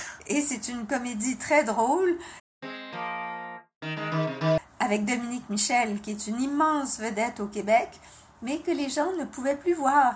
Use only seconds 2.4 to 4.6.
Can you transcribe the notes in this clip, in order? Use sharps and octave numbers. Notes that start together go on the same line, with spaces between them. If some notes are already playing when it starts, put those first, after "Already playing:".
G#3 C4
F3 A#3
D#3
D#3 G#3
D#3
C3
D#3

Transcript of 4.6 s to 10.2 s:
avec Dominique Michel, qui est une immense vedette au Québec, mais que les gens ne pouvaient plus voir.